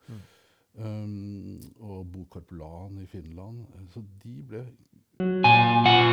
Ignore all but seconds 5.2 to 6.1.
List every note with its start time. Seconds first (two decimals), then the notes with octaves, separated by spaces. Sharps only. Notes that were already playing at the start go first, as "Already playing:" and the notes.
Already playing: F#3
5.44 A#2 G#5
5.85 F4 F#5